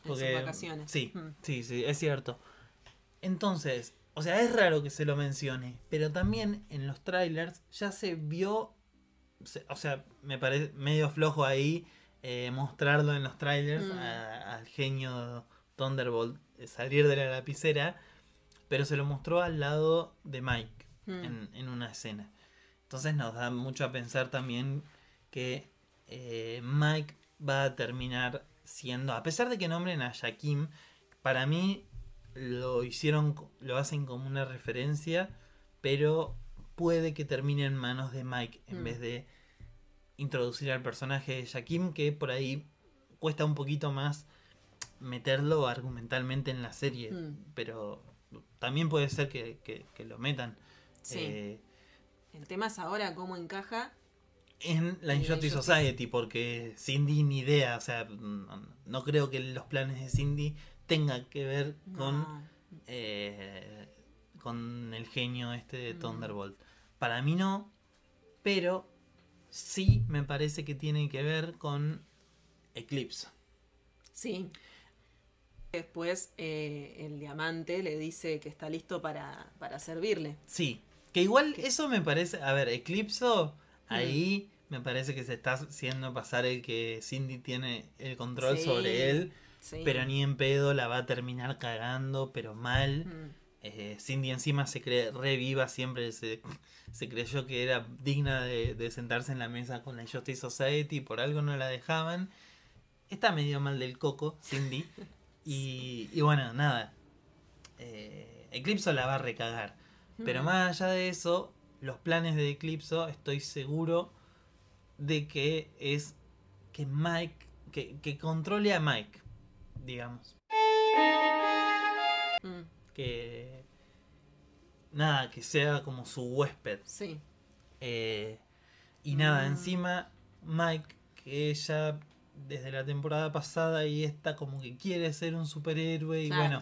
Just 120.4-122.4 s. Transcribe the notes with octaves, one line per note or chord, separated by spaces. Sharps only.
A4
D#4
G#4
F5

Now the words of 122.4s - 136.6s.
Mm. Que nada, que sea como su huésped. Sí. Eh, y nada, Mm. encima Mike, que ella desde la temporada pasada y esta como que quiere ser un superhéroe y Claro, bueno,